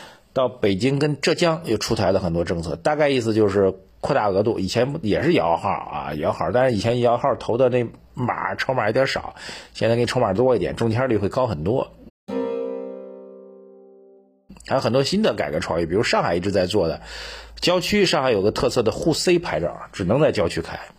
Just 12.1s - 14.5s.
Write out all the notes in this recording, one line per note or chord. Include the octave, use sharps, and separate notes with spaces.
G3 C4 A#4 B4 E5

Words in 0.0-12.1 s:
到北京跟浙江又出台了很多政策，大概意思就是扩大额度。以前也是摇号啊，摇号，但是以前摇号投的那码筹码有点少，现在给你筹码多一点，中签率会高很多。